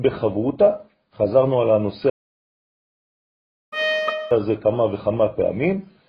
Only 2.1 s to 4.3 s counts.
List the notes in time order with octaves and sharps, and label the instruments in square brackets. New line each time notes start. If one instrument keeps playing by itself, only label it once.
[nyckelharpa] D#5